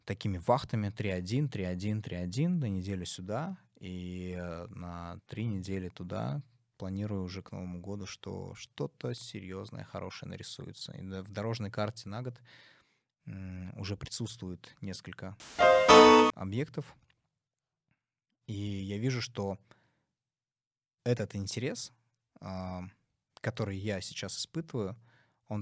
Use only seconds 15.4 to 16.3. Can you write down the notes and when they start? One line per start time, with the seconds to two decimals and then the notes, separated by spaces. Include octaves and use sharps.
15.59 C5 D#5 F5
15.89 B3 D#4 A4 C#6 D#6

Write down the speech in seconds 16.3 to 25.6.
объектов, и я вижу, что этот интерес, а, который я сейчас испытываю, он